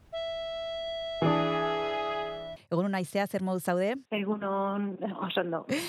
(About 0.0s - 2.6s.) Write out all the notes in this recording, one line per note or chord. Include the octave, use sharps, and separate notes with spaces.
E5
E3 D4 G#4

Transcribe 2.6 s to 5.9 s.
Egun Aizea, zer modu zaude? Egunon, osondo.